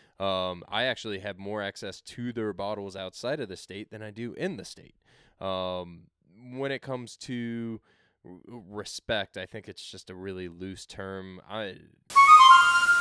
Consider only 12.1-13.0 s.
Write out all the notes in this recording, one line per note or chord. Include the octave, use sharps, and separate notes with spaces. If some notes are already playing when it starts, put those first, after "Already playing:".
C#6
D#6
C6
F6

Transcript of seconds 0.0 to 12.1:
Um, I actually have more access to their bottles outside of the state than I do in the state. Um, when it comes to respect, I think it's just a really loose term. I